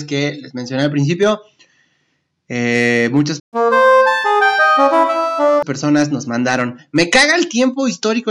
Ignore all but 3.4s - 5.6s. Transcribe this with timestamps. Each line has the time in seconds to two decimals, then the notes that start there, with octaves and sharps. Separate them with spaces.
3.55 A#3
3.72 C5
4.06 A5
4.25 G#4
4.41 G5
4.59 D#5
4.78 C#4
4.92 E4
5.09 E5
5.39 D4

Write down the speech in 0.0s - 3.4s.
que les mencioné al principio. Eh, muchas